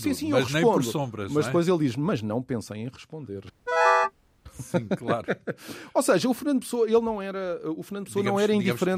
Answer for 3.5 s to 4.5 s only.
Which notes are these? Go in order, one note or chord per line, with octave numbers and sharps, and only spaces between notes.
G4 B4 E5 G#5 A5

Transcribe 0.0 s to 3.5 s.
Sim, sim, mas eu respondo. nem por sombras. Mas é? depois ele diz, mas não pensem em responder.